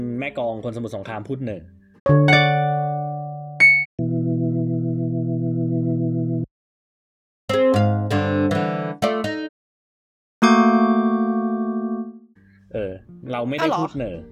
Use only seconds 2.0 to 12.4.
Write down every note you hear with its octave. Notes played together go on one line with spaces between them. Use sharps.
D3 C#5
D5 F#5
C#7
B2 E3
C4 G#4
G#2 F5
G2 D3 C4
D3 E3
A3 F4 D5
D#4
A3 A#3 F#4 D6 G6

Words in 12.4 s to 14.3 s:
เออเราไม่ได้อ้าวเหรอพูดเหนอ